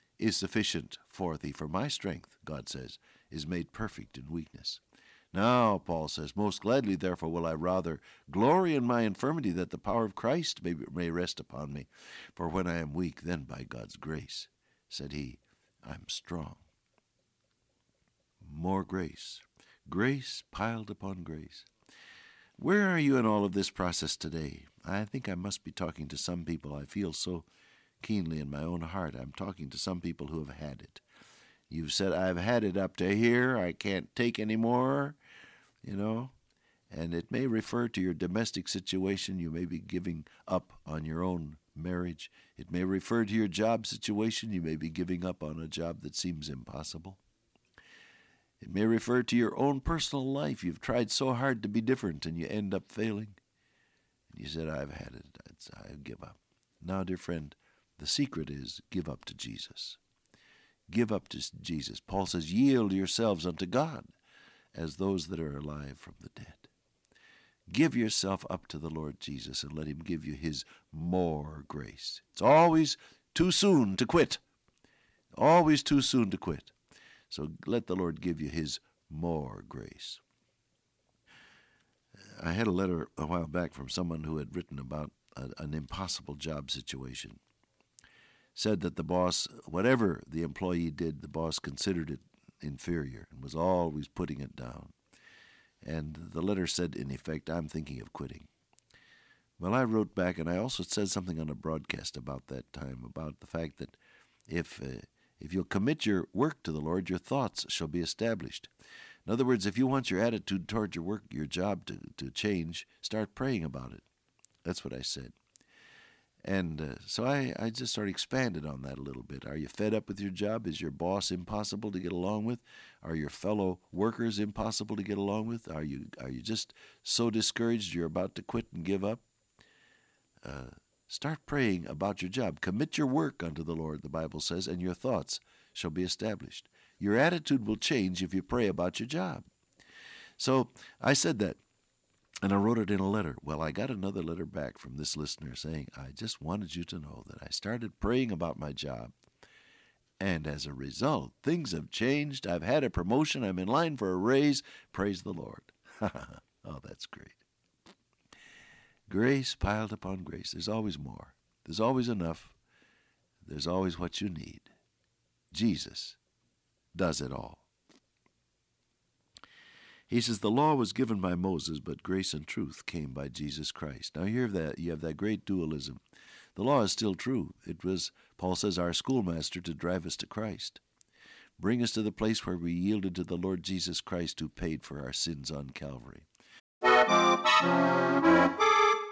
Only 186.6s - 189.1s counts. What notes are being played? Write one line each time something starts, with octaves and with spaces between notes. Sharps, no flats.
B3 F#4 A4 D#5
F3 G#3 C4 D6
D#5 A5 B5 C#6 D#6 E6
C3 F3 C#4
F2 C4 C#4 E4
G#4 A4 D6